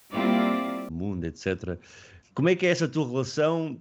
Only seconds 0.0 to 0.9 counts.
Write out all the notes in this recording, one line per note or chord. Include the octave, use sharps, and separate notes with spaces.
G3 A#3 C4 E4 F4 D5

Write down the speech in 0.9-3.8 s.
Mundo, etc. Como é que é essa tua relação,